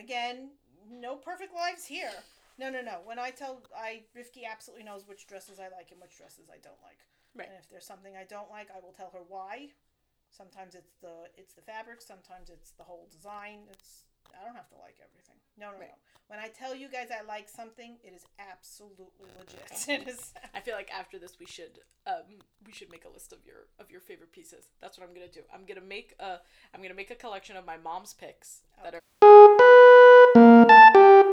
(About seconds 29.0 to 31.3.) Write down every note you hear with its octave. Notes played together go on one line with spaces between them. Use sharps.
G#4
B4
A#3
A5
G4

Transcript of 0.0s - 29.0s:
Again, no perfect lives here. No, no, no. When I tell I Rifki absolutely knows which dresses I like and which dresses I don't like. Right. And if there's something I don't like, I will tell her why. Sometimes it's the it's the fabric, sometimes it's the whole design. It's I don't have to like everything. No, no, Right. no. When I tell you guys I like something, it is absolutely legit. It is. I feel like after this we should um we should make a list of your of your favorite pieces. That's what I'm gonna do. I'm gonna make a I'm gonna make a collection of my mom's picks that Okay.